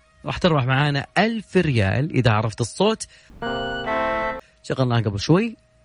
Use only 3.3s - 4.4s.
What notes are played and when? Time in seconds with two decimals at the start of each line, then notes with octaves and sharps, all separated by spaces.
3.42 C3 A#3 F#6
3.86 A3 C4 E4 A4 E5 F#5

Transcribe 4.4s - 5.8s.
شغلناه قبل شوي